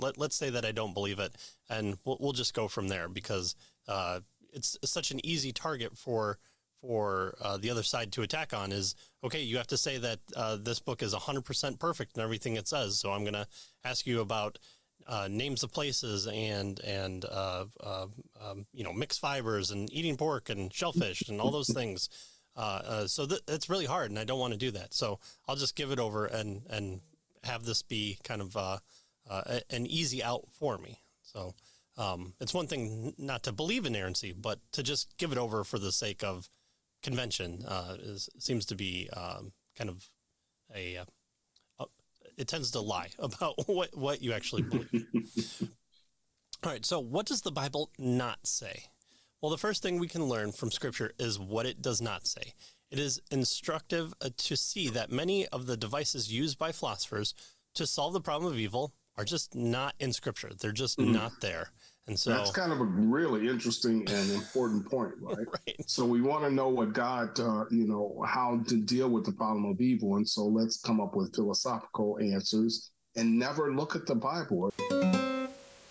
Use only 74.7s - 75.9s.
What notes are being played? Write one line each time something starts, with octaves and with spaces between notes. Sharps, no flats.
B4
C#4
F#3
C4